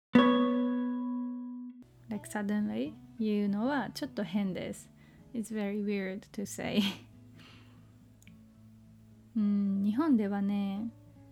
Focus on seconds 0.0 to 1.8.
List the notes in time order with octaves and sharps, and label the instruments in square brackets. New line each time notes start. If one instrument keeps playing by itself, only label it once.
[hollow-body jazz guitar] B3 C#5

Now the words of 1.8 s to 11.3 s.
like suddenly 言うのはちょっと変です It's very weird to say うん日本ではね